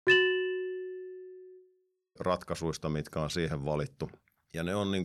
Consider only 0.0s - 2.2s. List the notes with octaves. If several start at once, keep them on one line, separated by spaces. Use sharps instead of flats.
F#4 A6 E7 F#7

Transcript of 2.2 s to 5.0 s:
ratkaisuista, mitkä on siihen valittu. Ja ne on niin